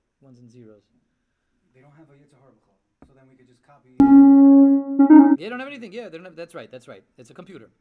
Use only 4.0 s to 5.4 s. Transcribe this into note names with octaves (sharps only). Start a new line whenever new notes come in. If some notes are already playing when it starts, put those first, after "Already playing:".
Already playing: C#4
C#4
D#4
C#4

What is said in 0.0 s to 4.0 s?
ones and zeros. They don't have a Yitzhar B'chol, so then we could just copy.